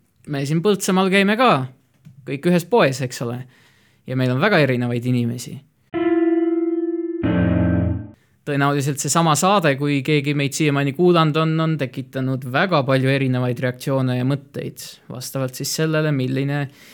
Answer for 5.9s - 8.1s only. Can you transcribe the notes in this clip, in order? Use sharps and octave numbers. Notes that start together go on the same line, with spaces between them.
E4 F4
F2 A2 C4 D4 D#4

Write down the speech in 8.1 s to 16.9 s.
tõenäoliselt seesama saade, kui keegi meid siiamaani kuulanud on, on tekitanud väga palju erinevaid reaktsioone ja mõtteid vastavalt siis sellele, milline